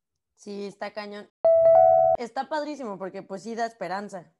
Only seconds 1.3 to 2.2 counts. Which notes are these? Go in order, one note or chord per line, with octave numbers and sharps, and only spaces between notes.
E5
E5
F#5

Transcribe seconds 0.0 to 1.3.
Sí, está cañón.